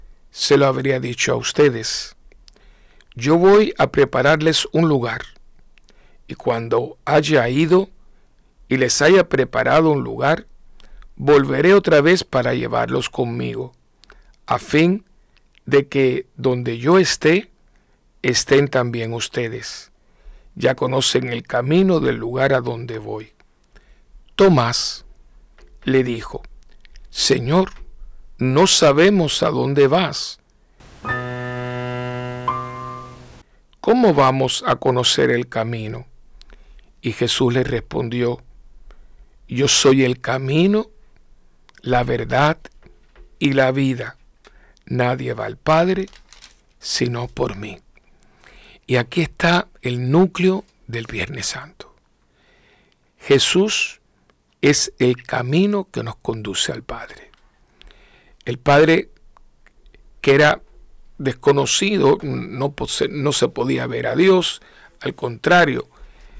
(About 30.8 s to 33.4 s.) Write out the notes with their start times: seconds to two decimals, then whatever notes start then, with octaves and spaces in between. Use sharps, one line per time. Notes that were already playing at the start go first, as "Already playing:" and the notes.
31.05 B2 D#6 A6
32.48 C6 D6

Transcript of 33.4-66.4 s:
¿Cómo vamos a conocer el camino? Y Jesús le respondió, Yo soy el camino, la verdad y la vida. Nadie va al Padre sino por mí. Y aquí está el núcleo del Viernes Santo. Jesús es el camino que nos conduce al Padre. El Padre que era desconocido, no, se podía ver a Dios, al contrario,